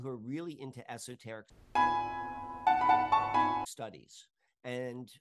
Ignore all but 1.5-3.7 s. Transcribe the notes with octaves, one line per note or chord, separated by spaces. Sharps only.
G#5 B5
F#5 A5
B5
F#5 A5
A5 C#6
G#5 B5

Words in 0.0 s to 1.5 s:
who are really into esoteric